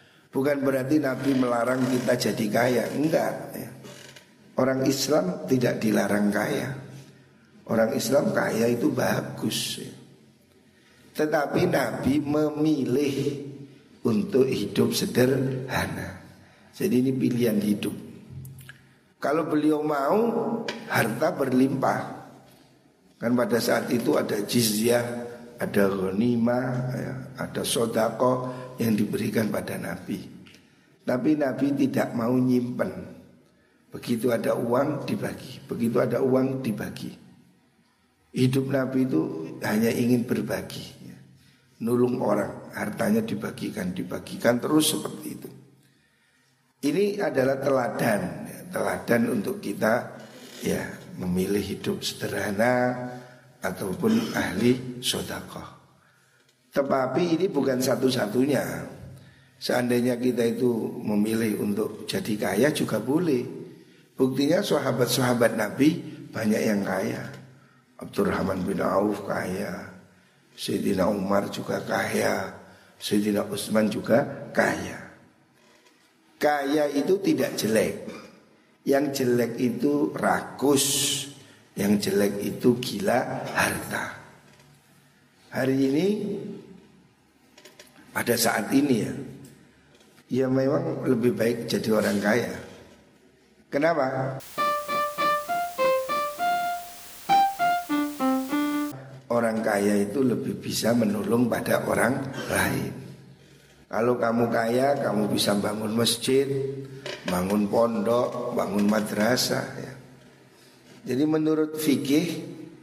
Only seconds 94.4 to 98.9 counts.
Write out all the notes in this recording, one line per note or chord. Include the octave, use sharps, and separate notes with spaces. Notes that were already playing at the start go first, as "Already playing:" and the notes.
D5
D5
D5
F5
C5
D5
F5
G5
F5
D4
C4
D4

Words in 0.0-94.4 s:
Bukan berarti Nabi melarang kita jadi kaya, enggak. Ya. Orang Islam tidak dilarang kaya. Orang Islam kaya itu bagus. Ya. Tetapi Nabi memilih untuk hidup sederhana. Jadi ini pilihan hidup. Kalau beliau mau harta berlimpah. Kan pada saat itu ada jizyah, ada ghanimah, ya, ada sodako yang diberikan pada Nabi. Tapi Nabi tidak mau nyimpen. Begitu ada uang dibagi, begitu ada uang dibagi. Hidup Nabi itu hanya ingin berbagi, nulung orang, hartanya dibagikan, dibagikan terus seperti itu. Ini adalah teladan, ya, teladan untuk kita ya memilih hidup sederhana ataupun ahli sodakoh. Tetapi ini bukan satu-satunya. Seandainya kita itu memilih untuk jadi kaya juga boleh. Buktinya sahabat-sahabat Nabi banyak yang kaya. Abdurrahman bin Auf kaya, Sayyidina Umar juga kaya, Sayyidina Utsman juga kaya. Kaya itu tidak jelek. Yang jelek itu rakus, yang jelek itu gila harta. Hari ini pada saat ini ya, ya memang lebih baik jadi orang kaya. Kenapa?